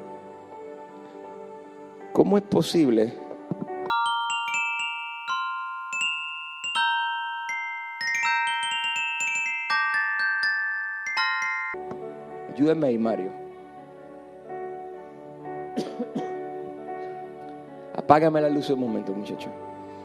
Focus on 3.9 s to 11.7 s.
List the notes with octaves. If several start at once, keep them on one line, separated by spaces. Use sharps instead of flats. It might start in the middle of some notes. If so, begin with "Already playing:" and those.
Already playing: A#5 D6 F6
G7
F7
D7
E7
F7
C6 F6
E7
F7
F7
A#5 E6 G6 G7
C7
A#6
C7
D7
A#5 E6 G6 E7
G7
G7
F7
F7
E7
E7
D7
E7
C7
A5 D6 G6 A#6
A6
G6
A6
C7
A5 C6 F6 A#6
C7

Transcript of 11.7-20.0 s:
Ayúdame ahí, Mario. Apágame la luz un momento, muchacho.